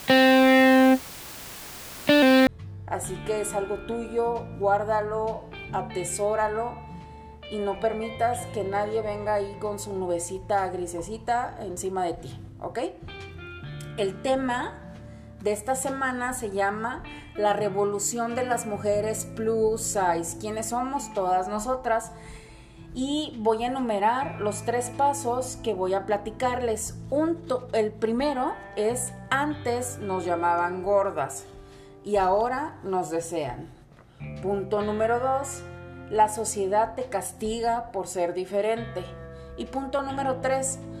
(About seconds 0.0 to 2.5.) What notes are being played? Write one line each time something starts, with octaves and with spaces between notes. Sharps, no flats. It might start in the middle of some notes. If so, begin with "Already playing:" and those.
C4
D4
C4